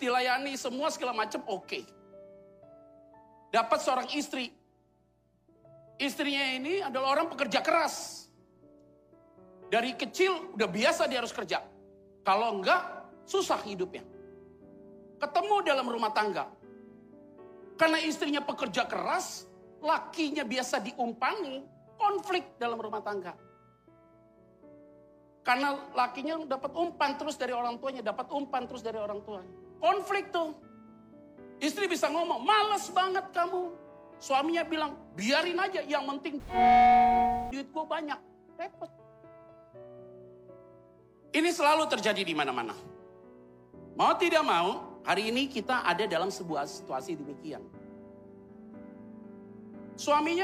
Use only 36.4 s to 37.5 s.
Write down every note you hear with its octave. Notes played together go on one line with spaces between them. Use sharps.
A#3 F#4